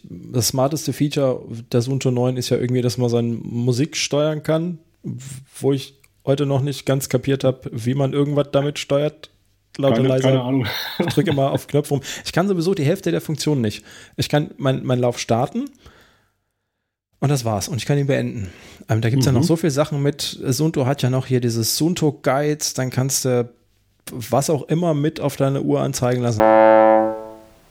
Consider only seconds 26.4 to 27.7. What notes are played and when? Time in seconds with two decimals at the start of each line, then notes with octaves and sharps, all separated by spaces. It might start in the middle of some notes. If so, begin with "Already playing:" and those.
Already playing: A2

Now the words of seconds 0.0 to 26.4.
Das smarteste Feature der Sunto 9 ist ja irgendwie, dass man seine Musik steuern kann, wo ich heute noch nicht ganz kapiert habe, wie man irgendwas damit steuert. Lauter Keine, leiser. keine Ahnung. Ich drücke immer auf Knopf rum. Ich kann sowieso die Hälfte der Funktionen nicht. Ich kann meinen mein Lauf starten Und das war's. Und ich kann ihn beenden. Ähm, da gibt's mhm. ja noch so viele Sachen mit. Sunto hat ja noch hier dieses Sunto Guides. Dann kannst du was auch immer mit auf deine Uhr anzeigen lassen.